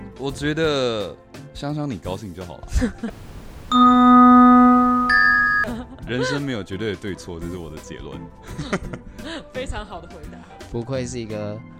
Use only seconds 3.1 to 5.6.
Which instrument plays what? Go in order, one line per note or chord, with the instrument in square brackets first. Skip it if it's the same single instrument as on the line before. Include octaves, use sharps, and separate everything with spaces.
[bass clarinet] B3 [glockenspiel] D#6
[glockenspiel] G#6 A6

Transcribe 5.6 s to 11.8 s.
人生没有绝对的对错，这是我的结论。非常好的回答。不愧是一个